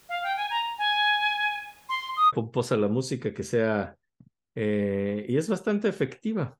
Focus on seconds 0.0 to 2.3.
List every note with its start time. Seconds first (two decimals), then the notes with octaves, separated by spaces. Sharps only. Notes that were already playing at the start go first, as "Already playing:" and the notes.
0.09 F5
0.23 G5
0.37 G#5
0.51 A#5
0.78 G#5
1.89 C6
2.17 D#6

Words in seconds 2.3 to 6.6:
pomposa la música, que sea eh, y es bastante efectiva.